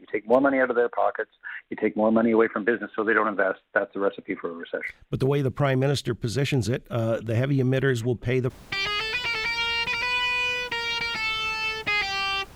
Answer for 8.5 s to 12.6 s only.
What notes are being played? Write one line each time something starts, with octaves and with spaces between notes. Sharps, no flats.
G4
G#4
A4
B4
A#4
A4
A#4
B4
A#4
B4
A#4
A#4
A4
G#4
G4